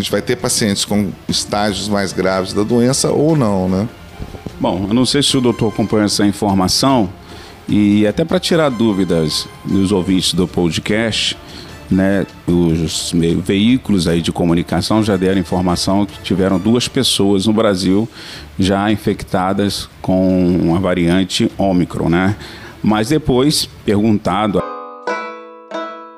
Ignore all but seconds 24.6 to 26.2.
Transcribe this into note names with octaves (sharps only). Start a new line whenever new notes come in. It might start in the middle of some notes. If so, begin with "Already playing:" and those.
Already playing: B3 D4 G#4 C5
A3 E4 B4
A3 E4 B4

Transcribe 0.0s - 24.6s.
gente vai ter pacientes com estágios mais graves da doença ou não, né? Bom, eu não sei se o doutor acompanha essa informação e até para tirar dúvidas dos ouvintes do podcast, né, os veículos aí de comunicação já deram informação que tiveram duas pessoas no Brasil já infectadas com a variante Ômicron, né? Mas depois, perguntado